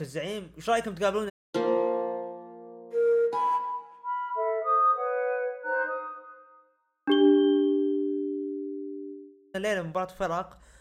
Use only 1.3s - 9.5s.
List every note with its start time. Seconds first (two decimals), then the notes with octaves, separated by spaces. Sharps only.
1.54 F3 A#3
2.92 A#4
3.33 G#5 B5
4.02 B5 F6
4.34 A4 E5
4.63 C5 D#6
4.95 B4 C#5 F#5
5.63 D#4 C5 A#5 F#6
5.86 D#6
7.07 D4 G4 G7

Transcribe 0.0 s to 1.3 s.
الزعيم. إيش رأيكم تقابلون